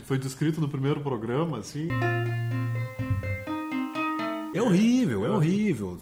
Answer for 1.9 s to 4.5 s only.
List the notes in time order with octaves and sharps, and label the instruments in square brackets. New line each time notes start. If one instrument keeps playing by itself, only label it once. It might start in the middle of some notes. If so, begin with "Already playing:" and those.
Already playing: [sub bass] A#2 [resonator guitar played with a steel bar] C4
[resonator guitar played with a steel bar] F4
F4
C4
C5
[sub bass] A2 [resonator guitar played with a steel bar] C4
[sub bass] G2
[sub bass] G2 [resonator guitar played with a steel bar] C5
[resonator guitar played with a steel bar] D#4
C4
D#4
A3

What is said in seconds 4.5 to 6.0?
É horrível, é, é horrível.